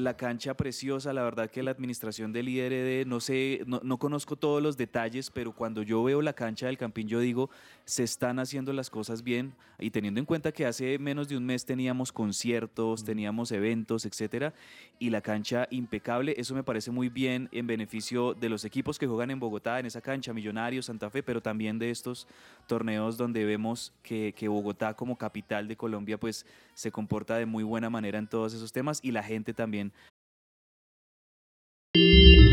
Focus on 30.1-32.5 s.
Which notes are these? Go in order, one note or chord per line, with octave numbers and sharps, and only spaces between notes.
F3 E4 G4
C2
B1
A2 D#4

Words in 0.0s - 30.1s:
La cancha preciosa, la verdad que la administración del IRD, no sé, no, no conozco todos los detalles, pero cuando yo veo la cancha del Campín, yo digo, se están haciendo las cosas bien. Y teniendo en cuenta que hace menos de un mes teníamos conciertos, teníamos eventos, etcétera, y la cancha impecable, eso me parece muy bien en beneficio de los equipos que juegan en Bogotá, en esa cancha, Millonarios, Santa Fe, pero también de estos torneos donde vemos que, que Bogotá como capital de Colombia, pues se comporta de muy buena manera en todos esos temas y la gente también